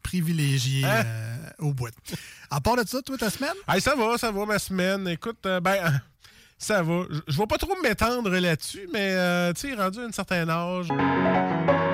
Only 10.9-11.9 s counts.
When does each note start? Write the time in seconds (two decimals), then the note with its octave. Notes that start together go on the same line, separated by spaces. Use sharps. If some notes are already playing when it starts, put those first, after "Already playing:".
Already playing: C#3 B3 G#5
10.99 F#2
11.16 F#3
11.25 E5
11.34 C#4 F#5
11.50 E3
11.68 F#2 C#5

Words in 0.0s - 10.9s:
privilégié Hein? euh, au bout. À part de ça, toi, ta semaine? Hey, ça va, ça va, ma semaine. Écoute, euh, ben, ça va. Je- vais pas trop m'étendre là-dessus, mais euh, tu sais, rendu à un certain âge,